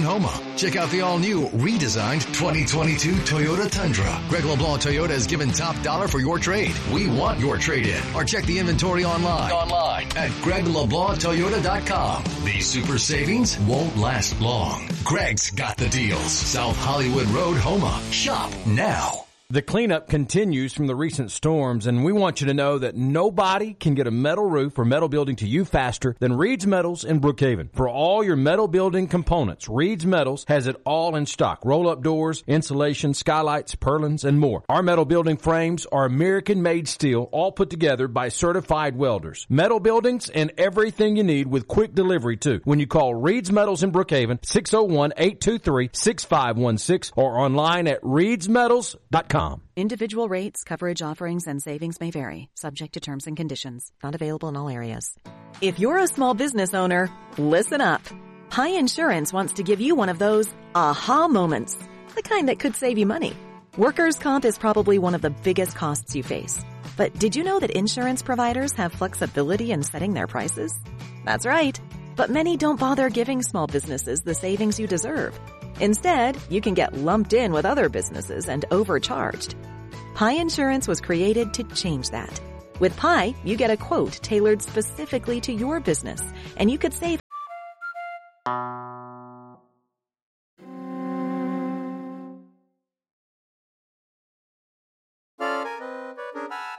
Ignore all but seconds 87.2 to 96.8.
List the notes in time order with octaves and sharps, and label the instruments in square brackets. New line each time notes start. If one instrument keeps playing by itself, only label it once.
[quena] D6
F5
F6
F5
[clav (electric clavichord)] B2
[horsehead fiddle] F#3 C4
[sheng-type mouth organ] C#4 F4 A4 D5 F5 F6
A#4 G#5
C4 B4 D#5
B4 C#5 D5
C#4 D4 G#4 A#4
F#5 G#5 A5 B5 E6 F6